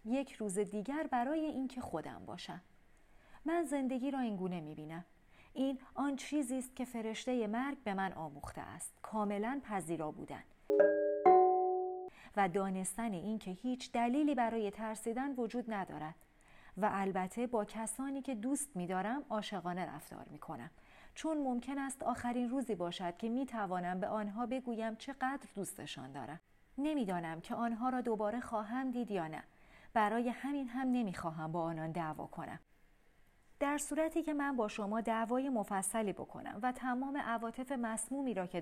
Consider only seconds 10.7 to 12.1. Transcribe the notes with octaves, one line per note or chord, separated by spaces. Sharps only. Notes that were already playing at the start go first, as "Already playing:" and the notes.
Already playing: D#4 G#4 C#5
D5
F#4 F#5